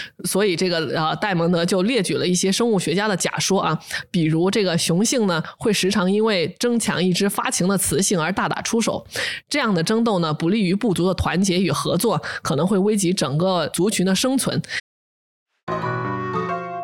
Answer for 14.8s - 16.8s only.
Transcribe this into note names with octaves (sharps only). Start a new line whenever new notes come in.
A1 F#4 D#5 C6
B2 F#4 B5 D6 F#6
G2
F3 A4 D#6 A#6
C5 F5 C#6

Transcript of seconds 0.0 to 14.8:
所以这个呃戴蒙德就列举了一些生物学家的假说啊，比如这个雄性呢会时常因为争抢一只发情的雌性而大打出手，这样的争斗呢不利于部族的团结与合作，可能会危及整个族群的生存，